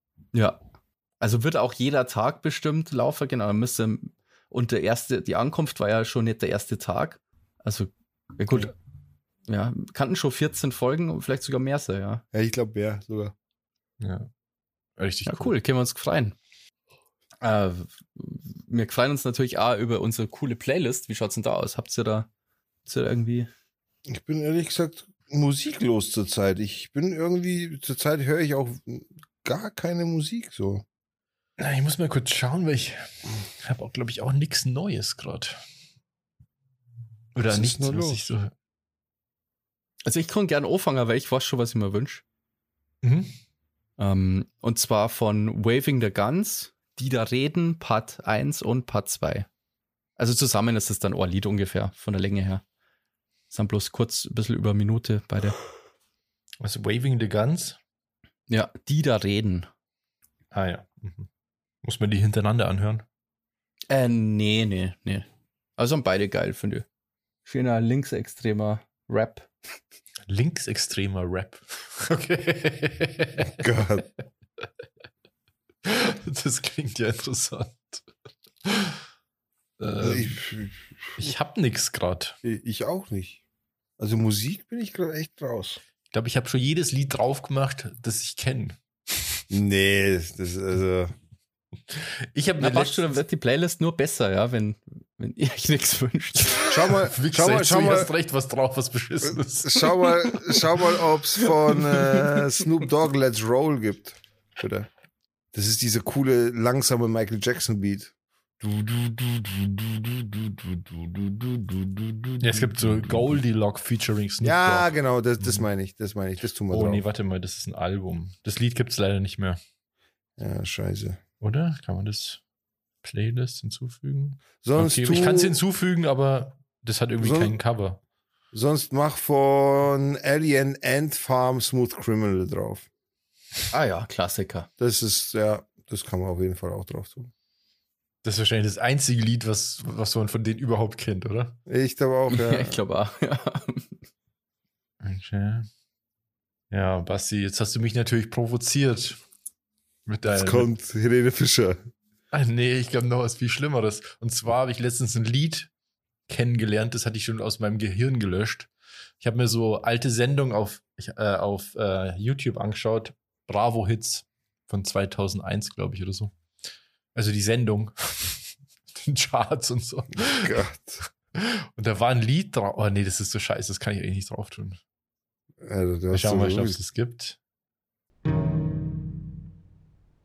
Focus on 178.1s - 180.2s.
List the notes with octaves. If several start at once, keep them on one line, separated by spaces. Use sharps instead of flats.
A1 F#2 C3 D#3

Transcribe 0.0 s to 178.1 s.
Ja. Also wird auch jeder Tag bestimmt laufen, genau. Dann müsste, und der erste, die Ankunft war ja schon nicht der erste Tag. Also, ja gut. Ja, kannten schon 14 Folgen und vielleicht sogar mehr sein, ja. Ja, ich glaube mehr sogar. Ja. Richtig Ja, cool, können wir uns freuen. Äh, wir freuen uns natürlich auch über unsere coole Playlist. Wie schaut's denn da aus? Habt ihr da, habt ihr da irgendwie Ich bin ehrlich gesagt musiklos zurzeit. Ich bin irgendwie, zurzeit höre ich auch gar keine Musik so. Na, Ich muss mal kurz schauen, weil ich habe auch, glaube ich, auch nichts Neues gerade. Oder Was nichts, was los? ich so. Also ich kann gerne anfangen, weil ich weiß schon, was ich mir wünsche. Mhm. Ähm, und zwar von Waving the Guns, die da reden, Part 1 und Part 2. Also zusammen ist es dann ein Lied ungefähr, von der Länge her. Sind bloß kurz ein bisschen über eine Minute beide. Also Waving the Guns. Ja, die da reden. Ah ja. Mhm. Muss man die hintereinander anhören? Äh, nee, nee, nee. Also sind beide geil, finde ich. Schöner linksextremer Rap. Linksextremer Rap. Okay. Gott. Das klingt ja interessant. Ähm, ich, ich hab nix gerade. ich, ich auch nicht. Also Musik bin ich gerade echt raus. Ich glaube, ich habe schon jedes Lied drauf gemacht, das ich kenne. Nee, das ist also. Ich habe mir schon, dann wird die Playlist nur besser, ja, wenn, wenn ihr euch nichts wünscht. Schau mal, schau mal, schau mal. Hast recht was drauf, was beschissen ist. Schau mal, schau mal, ob's von äh, Snoop Dogg Let's Roll gibt. Bitte. Das ist diese coole, langsame Michael Jackson Beat. Ja, es gibt so Goldilock featuring Snoop Ja, Dogg. genau, das, das meine ich, das meine ich, das tun wir Oh drauf. nee, warte mal, das ist ein Album. Das Lied gibt's leider nicht mehr. Ja, scheiße. Oder? Kann man das Playlist hinzufügen? Sonst okay, tu, ich kann es hinzufügen, aber das hat irgendwie So- kein Cover. sonst mach von Alien Ant Farm Smooth Criminal drauf. Ah ja, Klassiker. Das ist, ja, das kann man auf jeden Fall auch drauf tun. Das ist wahrscheinlich das einzige Lied, was, was man von denen überhaupt kennt, oder? Ich glaube auch, Ja, ja. ich glaube auch, ja. Okay. Ja, Basti, jetzt hast du mich natürlich provoziert. Mit Jetzt deinem. kommt Helene Fischer. Ah, nee, ich glaube noch was viel Schlimmeres. Und zwar habe ich letztens ein Lied kennengelernt, das hatte ich schon aus meinem Gehirn gelöscht. Ich habe mir so alte Sendungen auf, äh, auf äh, YouTube angeschaut. Bravo Hits von 2001, glaube ich, oder so. Also die Sendung. Den Charts und so. Gott. Und da war ein Lied drauf. Oh nee, das ist so scheiße, das kann ich eigentlich nicht drauf tun. Also, schauen so, mal, ob es das gibt.